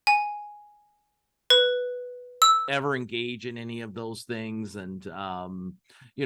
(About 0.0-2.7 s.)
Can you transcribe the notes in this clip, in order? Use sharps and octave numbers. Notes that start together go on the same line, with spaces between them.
G#5
B4
E6